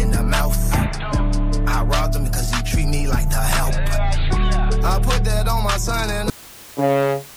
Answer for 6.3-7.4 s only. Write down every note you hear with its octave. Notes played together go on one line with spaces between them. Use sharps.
C#3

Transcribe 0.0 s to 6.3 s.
in the mouth. I robbed him because he treat me like the help. I put that on my son and